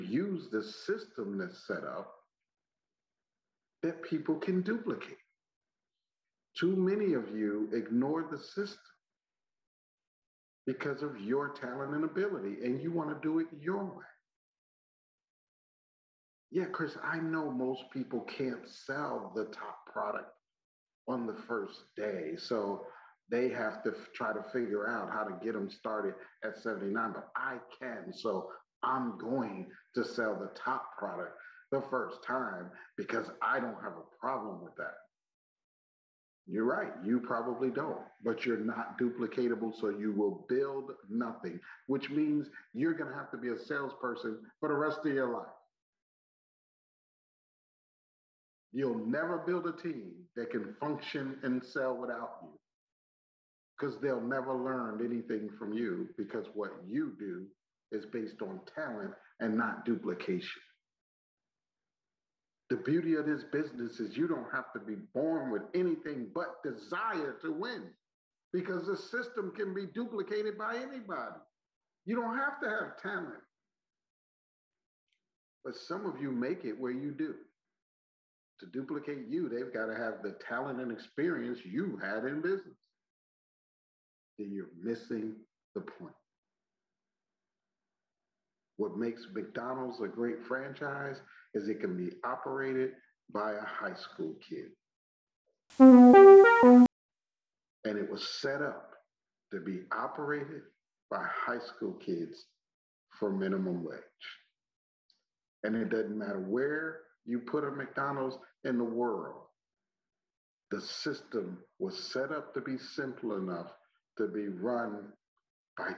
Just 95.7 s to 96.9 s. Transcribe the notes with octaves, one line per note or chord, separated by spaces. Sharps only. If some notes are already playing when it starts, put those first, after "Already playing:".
C4
B3
G4
A#4
B3